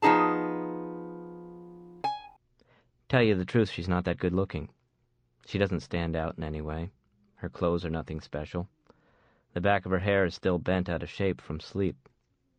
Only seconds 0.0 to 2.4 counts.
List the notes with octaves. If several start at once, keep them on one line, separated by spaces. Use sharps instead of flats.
F3 B3 D#4 G#4 A5
G#5